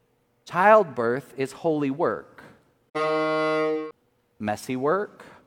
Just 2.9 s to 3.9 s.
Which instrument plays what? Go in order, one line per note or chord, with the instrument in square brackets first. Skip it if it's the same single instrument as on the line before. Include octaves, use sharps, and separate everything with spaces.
[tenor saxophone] D#3